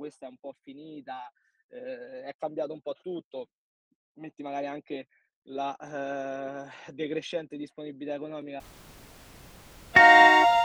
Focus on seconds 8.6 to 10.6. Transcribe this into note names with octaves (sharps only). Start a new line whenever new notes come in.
D#4 F#4 F5 A#5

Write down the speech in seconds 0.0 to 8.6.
questa è un po' finita, eh, è cambiato un po' tutto metti magari anche la eh, decrescente disponibilità economica